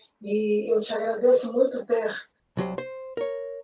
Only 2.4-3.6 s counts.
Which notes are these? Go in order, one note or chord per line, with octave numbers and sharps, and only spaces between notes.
C2 F#3 G4 C5
C5
A#4 C#5